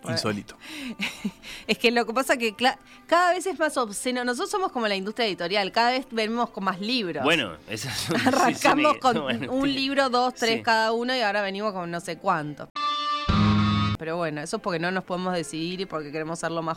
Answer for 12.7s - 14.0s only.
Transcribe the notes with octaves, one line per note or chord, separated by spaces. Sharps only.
D4
E2 G#2 D#3 G3
C#3